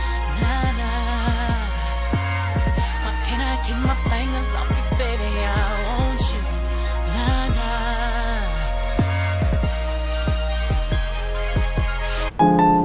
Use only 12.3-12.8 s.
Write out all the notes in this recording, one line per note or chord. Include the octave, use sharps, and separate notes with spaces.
D3 F3 G#3 G#5
A5